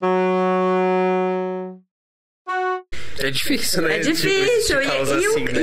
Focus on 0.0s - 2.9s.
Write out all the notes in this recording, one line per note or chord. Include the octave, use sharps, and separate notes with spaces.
F#3
F#4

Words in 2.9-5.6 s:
É difícil, né? É Tipo, difícil. de E, e o, assim, né?